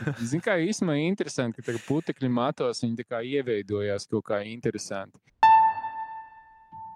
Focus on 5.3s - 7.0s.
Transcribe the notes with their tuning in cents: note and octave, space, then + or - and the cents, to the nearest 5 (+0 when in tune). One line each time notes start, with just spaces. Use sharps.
A5 +15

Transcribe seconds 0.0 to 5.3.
zin, kā īstenībā interesanti, ka putekļi matos viņi tā kā ieveidojās kaut kā interesanti.